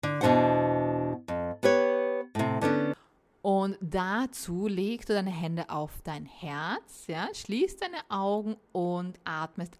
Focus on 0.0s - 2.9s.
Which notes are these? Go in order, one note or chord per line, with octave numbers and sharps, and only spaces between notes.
D3
E2 B2 F3 D4 C5 F#5
F2
B3 G4 B4 C#5
A2 C3
D3 B3 C#4 D4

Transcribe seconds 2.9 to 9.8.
Und dazu legst du deine Hände auf dein Herz, ja, schließt deine Augen und atmest